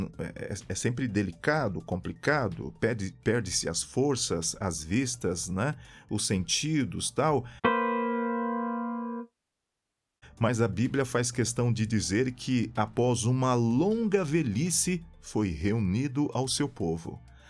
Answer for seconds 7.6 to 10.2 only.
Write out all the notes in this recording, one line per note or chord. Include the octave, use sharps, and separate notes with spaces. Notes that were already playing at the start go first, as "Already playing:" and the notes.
A#3 B4 C5